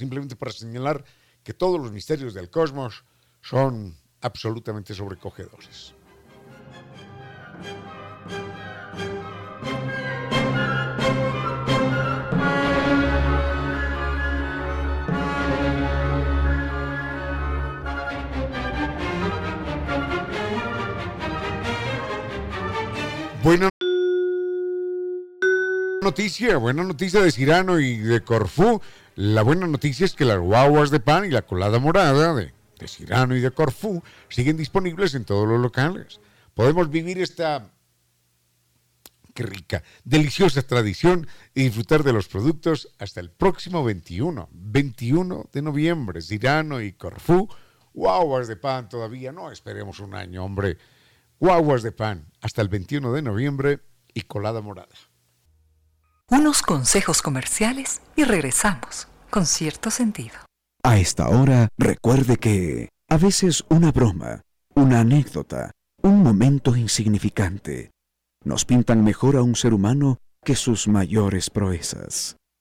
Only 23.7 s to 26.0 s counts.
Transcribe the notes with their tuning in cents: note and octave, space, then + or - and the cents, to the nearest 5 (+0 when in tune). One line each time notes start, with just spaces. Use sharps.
F#4 -40
F#4 +25